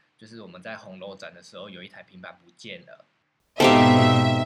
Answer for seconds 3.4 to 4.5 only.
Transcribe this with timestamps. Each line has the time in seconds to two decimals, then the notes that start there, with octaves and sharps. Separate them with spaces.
3.60 G#2 B2 C4 D#4 G4 A4 E5 F5